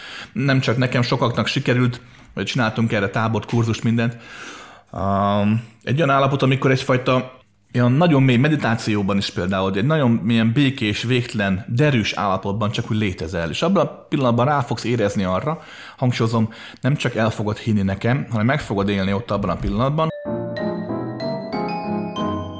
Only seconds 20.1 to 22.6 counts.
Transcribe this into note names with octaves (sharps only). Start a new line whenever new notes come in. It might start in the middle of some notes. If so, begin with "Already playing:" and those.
Already playing: D5
A#2 F3 A3 D4
A2 F3 G#3 D#5
B2 G#3 C4 E4
D3 G3 A#3 E5
F3 G#3 C4 F4 G#4 F#5
G#5
G#2 F3 G#3
F#2 D#3 G#3 B3 D#4 C6